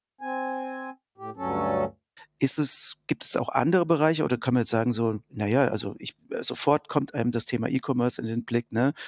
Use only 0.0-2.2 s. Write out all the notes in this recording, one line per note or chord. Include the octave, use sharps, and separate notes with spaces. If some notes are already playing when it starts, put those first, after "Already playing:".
C4 G#5
A2 G4
D2 G2 F#3 C#4 A4